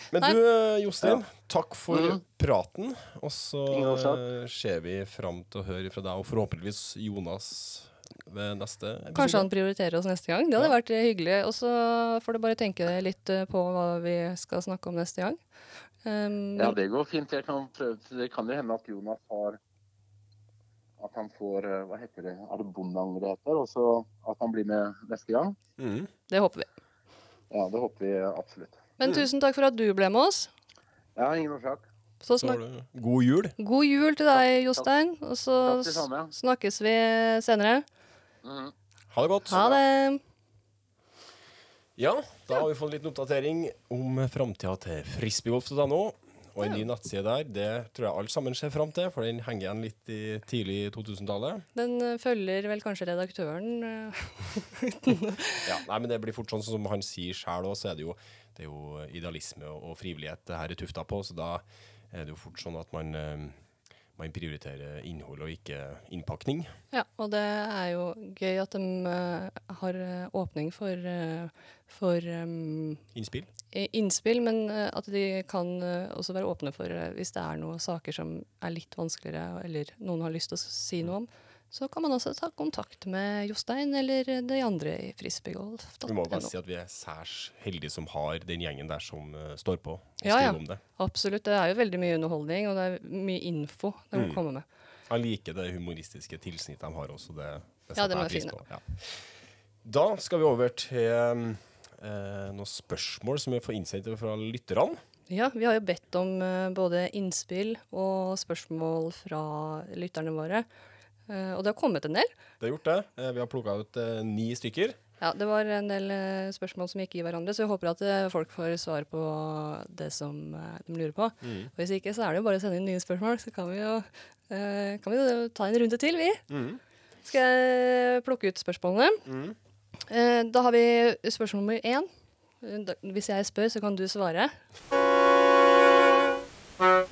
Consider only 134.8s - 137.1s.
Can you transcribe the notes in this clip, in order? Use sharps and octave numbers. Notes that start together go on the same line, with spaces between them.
C#4 F4 F#4 B4
F#3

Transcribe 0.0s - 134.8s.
Men du, Jostein, takk for mm. praten. Og så ser vi fram til å høre fra deg, og forhåpentligvis Jonas ved neste episode. Kanskje han prioriterer oss neste gang. Det hadde Ja. vært hyggelig. Og så får du bare tenke litt eh, på hva vi skal snakke om neste gang. Um, Ja, det går fint. Jeg kan prøve. Det kan jo hende at Jonas har At han får eh, Hva heter det? Er det Bondeanger det heter? Og så at han blir med neste gang. Mm. Det håper vi. Ja, det håper vi absolutt. Men Mm. tusen takk for at du ble med oss. Ja, ingen årsak. Så snak god jul. God jul til deg, Jostein. Og så snakkes vi senere. Mhm. Ha det godt. Ha det. Ja, da har vi fått en liten oppdatering om framtida til frisbeegolf.no. Og en ny nettside der, det tror jeg alle sammen ser fram til, for den henger igjen litt i tidlig 2000-tallet. Den eh, følger vel kanskje redaktøren. eh, Ja, nei, men det blir fort sånn som han sier sjøl òg, så er det jo, det er jo idealisme og, og frivillighet det her er tufta på. Så da er det jo fort sånn at man, eh, man prioriterer innhold og ikke innpakning. Ja, og det er jo gøy at de eh, har eh, åpning for, eh, for um, Innspill. innspill, men at de kan også være åpne for hvis det er noen saker som er litt vanskeligere, eller noen har lyst til å si noe om. Så kan man også ta kontakt med Jostein eller de andre i frisbeegolf.no. Vi må bare si at vi er særs heldige som har den gjengen der som uh, står på og Ja, skriver ja. om det. Absolutt. Det er jo veldig mye underholdning, og det er mye info de Mm. kommer med. Jeg liker det humoristiske tilsnittet de har også. Det, det Ja, setter de er jeg. Ja. Da skal vi over til uh, noen spørsmål som vi får innsendt fra lytterne. Ja, vi har jo bedt om uh, både innspill og spørsmål fra lytterne våre. Eh, og det har kommet en del. Det har gjort det. Eh, vi har plukka ut eh, ni stykker. Ja, det var en del spørsmål som gikk i hverandre, så jeg håper at folk får svar på det som de lurer på. Mm. Og hvis ikke, så er det jo bare å sende inn nye spørsmål, så kan vi jo, kan vi jo ta en runde til, vi. Mm. Skal jeg plukke ut spørsmålene? Mm. Da har vi spørsmål nummer én. Hvis jeg spør, så kan du svare.